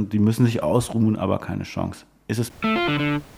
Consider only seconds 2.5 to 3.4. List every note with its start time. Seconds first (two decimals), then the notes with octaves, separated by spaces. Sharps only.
2.64 A3
2.76 F4
2.87 D3
2.99 D3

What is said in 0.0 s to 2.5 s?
und die müssen sich ausruhen, aber keine Chance. Ist es